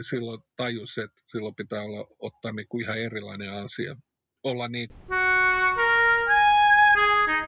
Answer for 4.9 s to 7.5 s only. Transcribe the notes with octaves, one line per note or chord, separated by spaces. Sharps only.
F#4
A#4
G#5
G#4
D#4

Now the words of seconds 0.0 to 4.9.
silloin tajus, että silloin pitää olla, ottaa niin kuin ihan erilainen asia. Olla niin